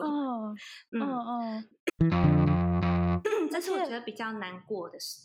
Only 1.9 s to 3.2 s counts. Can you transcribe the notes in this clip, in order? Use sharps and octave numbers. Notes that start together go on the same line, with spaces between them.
E3
F2
D3
F2
F2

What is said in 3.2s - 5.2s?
这是我觉得比较难过的事。